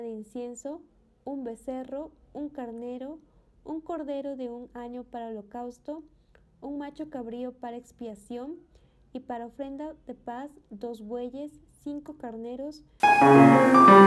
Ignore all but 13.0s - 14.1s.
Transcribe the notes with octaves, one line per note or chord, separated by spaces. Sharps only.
G#5
C#3
A#2
C4
D6
G3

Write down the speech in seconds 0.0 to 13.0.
de incienso, un becerro, un carnero, un cordero de un año para holocausto, un macho cabrío para expiación, y para ofrenda de paz dos bueyes, cinco carneros,